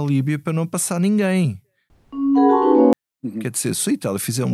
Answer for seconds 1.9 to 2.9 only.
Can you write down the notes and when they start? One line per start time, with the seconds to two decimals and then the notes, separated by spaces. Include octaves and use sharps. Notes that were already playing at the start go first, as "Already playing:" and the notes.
2.12 C#4
2.34 G#4 A#4 F#5 B5
2.49 F#4 G4 G#5 A5 C6 C#6
2.62 C#4 D#4 F#4 B4 G#5
2.75 A#3 C#5 F5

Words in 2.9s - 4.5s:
Uhum. Quer dizer, se a Itália fizer um